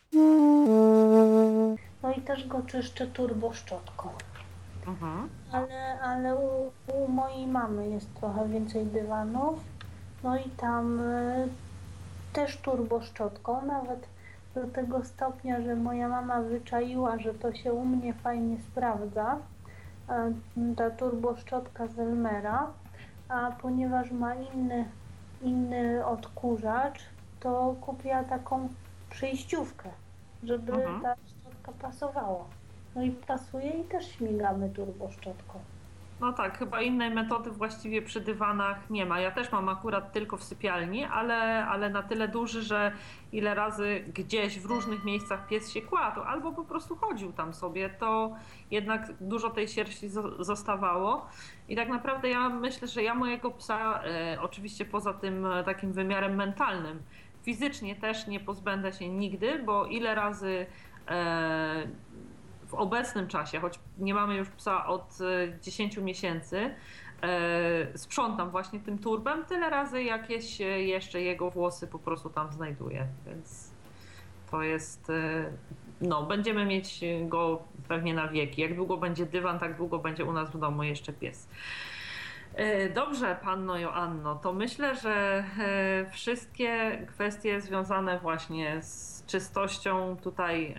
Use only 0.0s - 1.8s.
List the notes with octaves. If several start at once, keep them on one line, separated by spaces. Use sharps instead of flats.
D#4
D4
A3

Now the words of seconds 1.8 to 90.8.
No i też go czyszczę turbo szczotką. Mhm. Ale, ale u, u mojej mamy jest trochę więcej dywanów. No i tam y, też turbo szczotką, nawet do tego stopnia, że moja mama wyczaiła, że to się u mnie fajnie sprawdza. y, Ta turbo szczotka z Elmera, a ponieważ ma inny, inny odkurzacz, to kupiła taką przejściówkę, żeby Mhm. ta szczotka pasowała. No i pasuje i też śmigamy turbo szczotką. No tak, chyba innej metody właściwie przy dywanach nie ma. Ja też mam akurat tylko w sypialni, ale, ale na tyle duży, że ile razy gdzieś w różnych miejscach pies się kładł albo po prostu chodził tam sobie, to jednak dużo tej sierści zo- zostawało. I tak naprawdę ja myślę, że ja mojego psa, e, oczywiście poza tym e, takim wymiarem mentalnym, fizycznie też nie pozbędę się nigdy, bo ile razy e, w obecnym czasie, choć nie mamy już psa od e, 10 miesięcy, e, sprzątam właśnie tym turbem tyle razy, jakieś e, jeszcze jego włosy po prostu tam znajduję, więc to jest, e, no będziemy mieć go pewnie na wieki. Jak długo będzie dywan, tak długo będzie u nas w domu jeszcze pies. E, Dobrze, panno Joanno, to myślę, że e, wszystkie kwestie związane właśnie z czystością tutaj